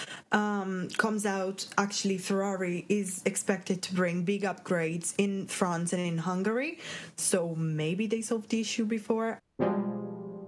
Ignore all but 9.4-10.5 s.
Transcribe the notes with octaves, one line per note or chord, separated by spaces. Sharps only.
B2 F3 G3 G#3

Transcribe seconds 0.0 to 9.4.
Um, comes out actually, Ferrari is expected to bring big upgrades in France and in Hungary, so maybe they solved the issue before.